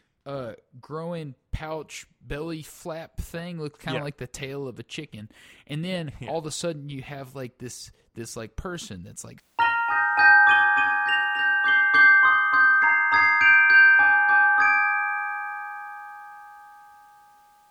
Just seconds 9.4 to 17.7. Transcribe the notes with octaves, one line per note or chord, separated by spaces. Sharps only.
A#5 F6 A#6 D#7 G7
G#5 D#6 G6 A#6
G#5 D#6 G6 A#6
D6 G#6 D#7 G7
D6 G#6 D#7 G7
G6 A#6 F7
G6 A#6 F7
D6 G6 C7 G7
D6 G6 C7 G7
C6 D#6 G6
C6 D#6 G6
A#5 D#6 G#6 C7
A#5 D#6 G#6 C7
G6 D7 F7
G6 D7 F7
G#5 D6 G6
G#5 D6 G6
D#6 G#6 D7